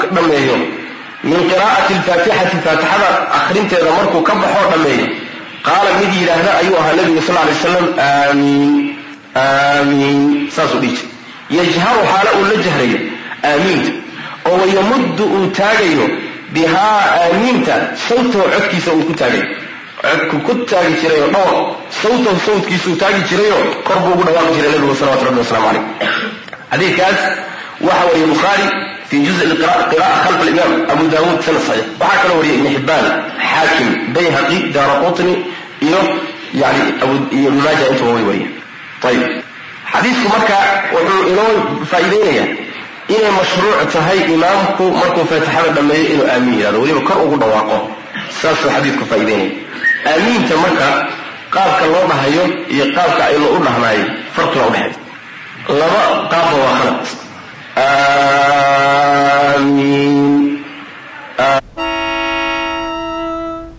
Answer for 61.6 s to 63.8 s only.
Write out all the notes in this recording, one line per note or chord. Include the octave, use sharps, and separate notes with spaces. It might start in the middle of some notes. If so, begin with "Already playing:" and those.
C#4 E4 A#5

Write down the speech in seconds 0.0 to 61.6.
dhammeeyo min qiraa'ati alfaatixati faatixada akhrinteeda markuu ka baxoo dhammeeyo qaala mid yidhaahda ayuu ahaa nabigu sal lay slam aamiin aamiin saasuu dhihi jir yajharu xaala uu la jahrayo aamiinta oo wayamuddu uu taagayo bihaa aamiinta sawtahu codkiisa uu ku taagayo codku ku taagi jirayoo dhawr sawtahu sawtkiisuu taagi jirayo kor buu ugu dhawaaqi jiray nabigu salawatu rabbi waslamu calayh xadiidkaas waxa wariye bukhaari fi juzi qira'a khalf alimaam abu daawuud sanad saxiix waxaa kaloo wariyay ibn xibbaan xaakim bayhaqi daara qutni iyo yani iyo ibn maaja intuba way wariyeen ayib xadiisku marka wuxuu inoo faa'iideynayaa inay mashruuc tahay imaamku markuu faatixada dhammeeyo inuu aamiin yidhahdo weliba kor ugu dhawaaqo. Saasuu xadiisku faa'iideynaya aamiinta marka qaabka loo dhahayo iyo qaabka aynu u dhahnaayo farqiga udhexeeya laba qaabba waa khalad. Aamiin.